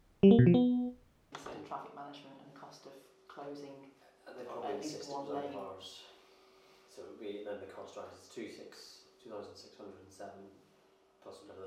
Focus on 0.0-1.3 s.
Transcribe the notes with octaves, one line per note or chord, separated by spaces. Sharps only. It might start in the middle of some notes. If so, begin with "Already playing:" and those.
G3
A#3
B2
F3
B3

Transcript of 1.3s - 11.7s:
consider traffic management and the cost of closing. And they At probably least insist one on lane. cars. So it would be, then the cost rises to two six, two thousand six hundred and seven, plus whatever